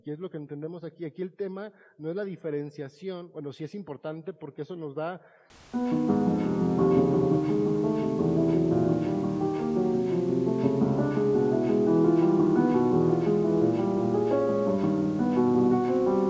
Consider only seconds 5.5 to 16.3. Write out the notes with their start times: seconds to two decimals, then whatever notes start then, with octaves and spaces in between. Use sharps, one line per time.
5.73 B3
5.92 D#3
6.08 G#2
6.26 F2
6.44 C3
6.61 F2
6.78 D#2
6.96 C#3
7.14 D#2
7.31 D#3
7.49 G#3
7.66 D#3
7.84 A3
8.02 C3
8.19 E2
8.37 E4
8.54 F#3
8.71 A#2
8.88 D#3
9.06 G3
9.23 D#3
9.40 G4
9.59 A#3
9.76 F#3
9.94 C3
10.11 F3
10.28 C3
10.46 A3
10.63 C#3
10.81 C#2
10.98 D4
11.16 G#3
11.34 B2
11.52 E4
11.69 G#3
11.87 E3
12.04 F4
12.21 G3
12.39 D#3
12.56 B3
12.74 B2
12.91 E2
13.08 F4
13.26 G#3
13.44 E3
13.61 A#2
13.78 G3
13.96 A#2
14.14 G#4
14.31 C#4
14.49 G#3
14.66 G2
14.83 D#3
15.01 G2
15.19 B3
15.36 B2
15.53 C2
15.71 F#4
15.88 C4
16.06 G3